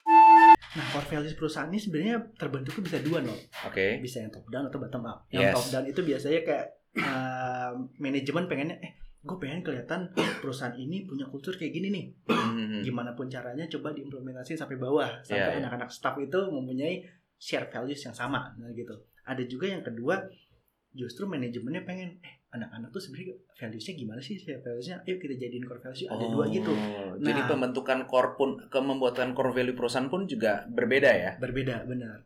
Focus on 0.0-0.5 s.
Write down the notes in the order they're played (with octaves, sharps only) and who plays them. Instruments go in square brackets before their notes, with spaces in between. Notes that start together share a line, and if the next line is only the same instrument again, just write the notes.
[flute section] E4 A5